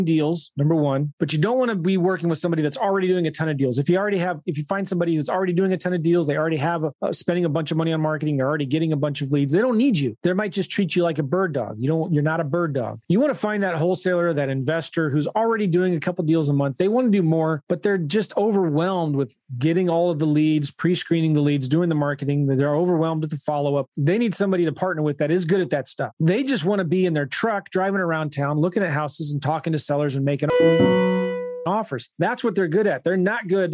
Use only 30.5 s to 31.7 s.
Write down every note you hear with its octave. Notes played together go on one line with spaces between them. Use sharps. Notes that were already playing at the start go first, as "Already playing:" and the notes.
Already playing: B4
E3
F#3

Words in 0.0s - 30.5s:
deals, number one, but you don't want to be working with somebody that's already doing a ton of deals. If you already have, if you find somebody who's already doing a ton of deals, they already have a, spending a bunch of money on marketing, they're already getting a bunch of leads, they don't need you. They might just treat you like a bird dog. You don't, you're not a bird dog. You want to find that wholesaler, that investor who's already doing a couple deals a month. They want to do more, but they're just overwhelmed with getting all of the leads leads, pre screening the leads, doing the marketing. They're overwhelmed with the follow up. They need somebody to partner with that is good at that stuff. They just want to be in their truck driving around town, looking at houses and talking to sellers and making